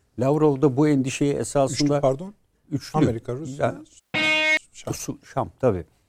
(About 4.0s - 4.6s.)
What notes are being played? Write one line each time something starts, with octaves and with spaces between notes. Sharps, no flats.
D#4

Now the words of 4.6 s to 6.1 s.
Şam. Şam tabii.